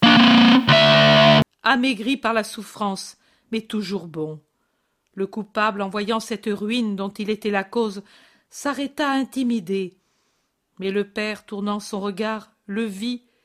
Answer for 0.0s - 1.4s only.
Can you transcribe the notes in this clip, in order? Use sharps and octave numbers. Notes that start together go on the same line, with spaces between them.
A#3 D4
A#3 C4
D2 E5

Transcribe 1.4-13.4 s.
amaigri par la souffrance, mais toujours bon. Le coupable, en voyant cette ruine dont il était la cause, s'arrêta intimidé. Mais le père, tournant son regard, le vit